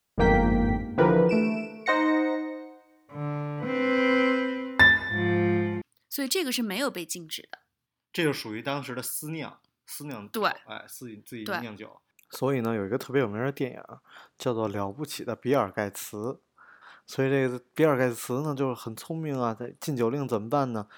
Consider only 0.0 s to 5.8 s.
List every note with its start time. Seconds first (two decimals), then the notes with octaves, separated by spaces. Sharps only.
0.18 G1 F2 G#2 A#3 G5 B6
0.98 D3 E3 F3 G4 A#4 B4
1.29 A3 D7 E7
1.86 D#4 C5 F#5 A#6 C#7
3.12 D3
3.63 C4 B4
4.80 A6
5.10 G#2 F3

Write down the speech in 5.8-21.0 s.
所以这个是没有被禁止的。这就属于当时的私酿，私酿酒对哎，自己自己酿酒。所以呢，有一个特别有名的电影叫做《了不起的比尔盖茨》。所以这个比尔盖茨呢，就是很聪明啊，在禁酒令怎么办呢？